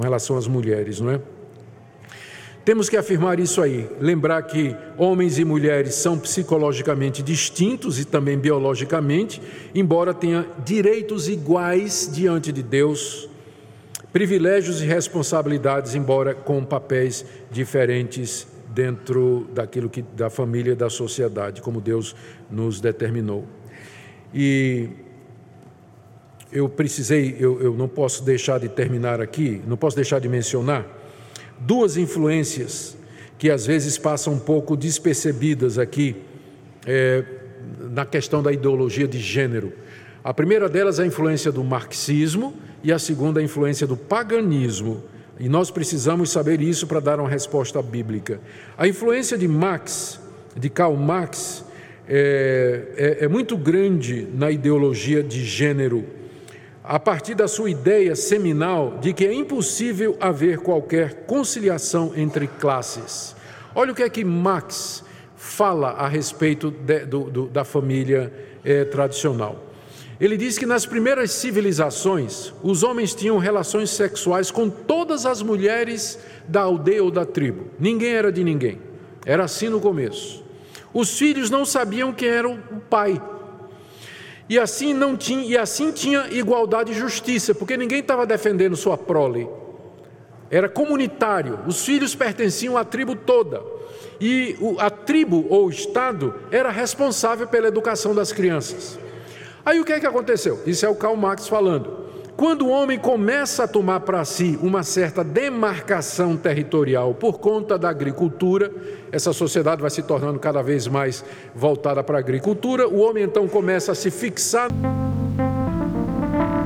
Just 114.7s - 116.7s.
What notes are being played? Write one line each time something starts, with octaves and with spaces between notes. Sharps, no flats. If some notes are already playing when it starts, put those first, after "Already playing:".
Already playing: G2 D3 A3 C4
C4
A#3
C4
A1 G2 F3 E4
D4
A#3
C4
D4
D4
E4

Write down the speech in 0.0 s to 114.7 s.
relação às mulheres, não é? Temos que afirmar isso aí, lembrar que homens e mulheres são psicologicamente distintos e também biologicamente, embora tenham direitos iguais diante de Deus, privilégios e responsabilidades, embora com papéis diferentes dentro daquilo que da família, da sociedade, como Deus nos determinou. E eu precisei, eu, eu não posso deixar de terminar aqui, não posso deixar de mencionar duas influências que às vezes passam um pouco despercebidas aqui é, na questão da ideologia de gênero. A primeira delas é a influência do marxismo e a segunda a influência do paganismo e nós precisamos saber isso para dar uma resposta bíblica. A influência de Marx, de Karl Marx, é, é, é muito grande na ideologia de gênero, a partir da sua ideia seminal de que é impossível haver qualquer conciliação entre classes. Olha o que é que Marx fala a respeito de, do, do, da família é, tradicional. Ele diz que nas primeiras civilizações, os homens tinham relações sexuais com todas as mulheres da aldeia ou da tribo. Ninguém era de ninguém. Era assim no começo. Os filhos não sabiam quem era o pai. E assim não tinha, e assim tinha igualdade e justiça, porque ninguém estava defendendo sua prole. Era comunitário. Os filhos pertenciam à tribo toda. E a tribo ou o estado era responsável pela educação das crianças. Aí o que é que aconteceu? Isso é o Karl Marx falando. Quando o homem começa a tomar para si uma certa demarcação territorial por conta da agricultura, essa sociedade vai se tornando cada vez mais voltada para a agricultura, o homem então começa a se fixar